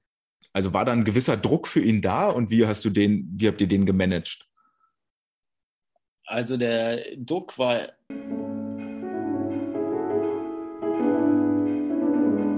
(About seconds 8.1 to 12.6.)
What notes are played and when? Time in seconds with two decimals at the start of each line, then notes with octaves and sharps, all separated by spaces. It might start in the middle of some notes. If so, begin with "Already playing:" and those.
Already playing: A3 C#4
8.31 A3 C#4
9.02 F#4
9.13 E4
9.24 D4
9.33 C#4 E4
9.74 E4 G#4
9.92 F#4 A4
10.10 E4 G#4
10.82 E4 G#4
10.99 B3 D4
11.14 E4
11.18 B3 D4
11.90 C#4 E4
12.01 B3 D4
12.14 B3 D4
12.25 G#3 B3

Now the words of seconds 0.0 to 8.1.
also war da ein gewisser Druck für ihn da und wie hast du den, wie habt ihr den gemanagt? Also der Druck war